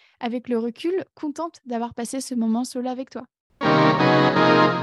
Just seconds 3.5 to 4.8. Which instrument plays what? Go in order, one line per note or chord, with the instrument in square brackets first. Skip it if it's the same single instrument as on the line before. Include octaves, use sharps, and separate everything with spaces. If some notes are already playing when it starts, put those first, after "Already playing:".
[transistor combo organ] C3 D#3 G3 A#3 C#4
C#3 F#3 B3 D#4 G#4
C3 F3 A#3 D#4 G#4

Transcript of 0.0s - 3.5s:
avec le recul, contente d'avoir passé ce moment solo avec toi?